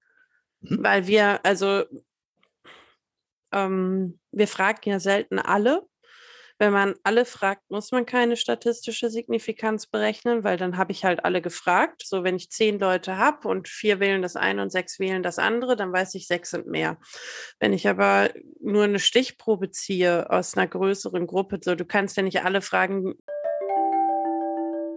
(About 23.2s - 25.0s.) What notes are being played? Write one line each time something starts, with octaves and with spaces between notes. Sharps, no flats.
D5
D5 E5
G4
G5
E4
E4 G5
D5
E4
D5
E4
D5